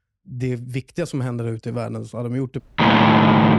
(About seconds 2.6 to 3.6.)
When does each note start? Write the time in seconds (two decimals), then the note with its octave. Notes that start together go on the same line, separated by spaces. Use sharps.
2.79 D#2 A2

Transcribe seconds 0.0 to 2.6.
det viktiga som händer ute i världen så hade de gjort det.